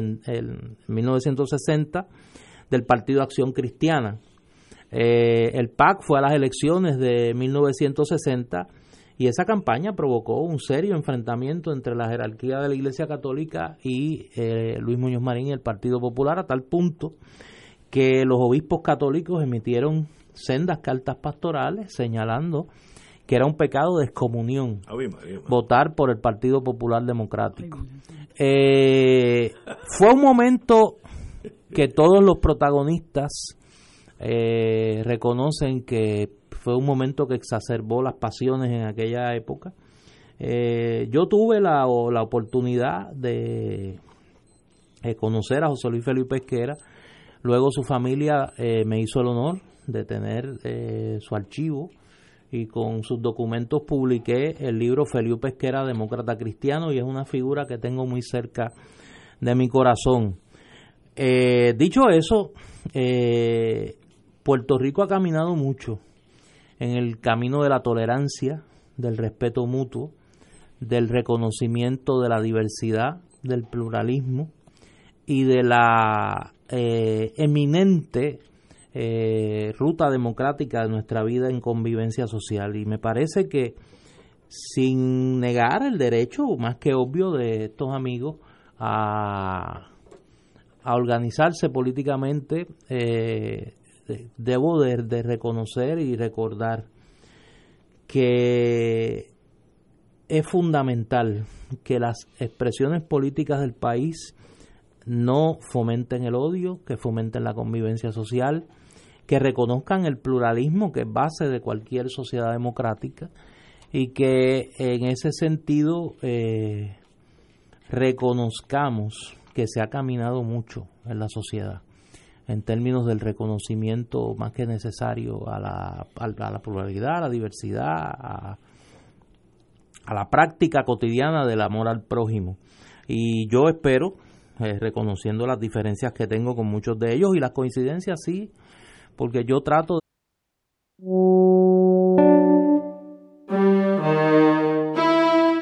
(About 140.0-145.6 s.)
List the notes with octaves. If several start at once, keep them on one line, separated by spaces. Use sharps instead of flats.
F#3
D4
G3
D#3
E4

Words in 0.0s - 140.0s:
el 1960 del Partido Acción Cristiana, eh, el PAC fue a las elecciones de 1960 y esa campaña provocó un serio enfrentamiento entre la jerarquía de la Iglesia Católica y eh, Luis Muñoz Marín y el Partido Popular a tal punto que los obispos católicos emitieron sendas cartas pastorales señalando que era un pecado de excomunión votar por el Partido Popular Democrático. Eh, fue un momento que todos los protagonistas eh, reconocen que fue un momento que exacerbó las pasiones en aquella época. Eh, yo tuve la, la oportunidad de eh, conocer a José Luis Felipe Pesquera, luego su familia me hizo el honor de tener su archivo y con sus documentos publiqué el libro Felipe Pesquera, Demócrata Cristiano, y es una figura que tengo muy cerca de mi corazón. dicho eso, eh, Puerto Rico ha caminado mucho en el camino de la tolerancia, del respeto mutuo, del reconocimiento de la diversidad, del pluralismo y de la eh, eminente eh, ruta democrática de nuestra vida en convivencia social. Y me parece que sin negar el derecho, más que obvio, de estos amigos a, a organizarse políticamente, eh, debo de, reconocer y recordar que es fundamental que las expresiones políticas del país no fomenten el odio, que fomenten la convivencia social, que reconozcan el pluralismo que es base de cualquier sociedad democrática y que en ese sentido eh, reconozcamos que se ha caminado mucho en la sociedad en términos del reconocimiento más que necesario a la, a la pluralidad, a la diversidad, a, la práctica cotidiana del amor al prójimo. Y yo espero, eh, reconociendo las diferencias que tengo con muchos de ellos y las coincidencias, sí, porque yo trato